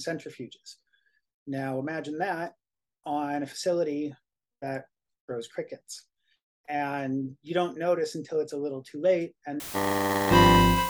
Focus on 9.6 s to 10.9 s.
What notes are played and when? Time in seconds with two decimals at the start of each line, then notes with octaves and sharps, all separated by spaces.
9.75 G2
10.30 G#1 F3 C4 C5 B5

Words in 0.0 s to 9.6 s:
centrifuges. Now imagine that on a facility that grows crickets and you don't notice until it's a little too late and